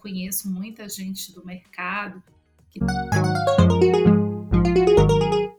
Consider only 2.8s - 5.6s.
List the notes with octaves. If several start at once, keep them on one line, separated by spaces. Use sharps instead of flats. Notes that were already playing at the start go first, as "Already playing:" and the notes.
Already playing: C#2 C#3 F#3 A#3
F#5
G#2 D#3 F#3 G#5
F#5
F5
C#5
F#2 F3 G#3 C5
A#4
F#4
G#4
G#2 F3 G#3
A#1 G#2 F3
F4
F#4
G#4
G#1 G#2 D#3 F#3 A#4
A#4
G#4
G#4